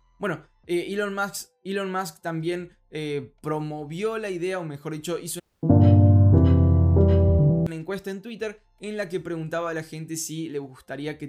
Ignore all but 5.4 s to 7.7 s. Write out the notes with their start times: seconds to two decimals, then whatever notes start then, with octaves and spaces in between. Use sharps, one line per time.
5.63 E3
5.69 G2 A#2 D3
6.33 F2 C3 E3
6.96 E3 G3
7.28 E2
7.39 D3
7.49 E3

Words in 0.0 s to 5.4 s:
Bueno, eh, Elon, Musk, Elon, Musk, también eh, promovió la idea, o mejor dicho, hizo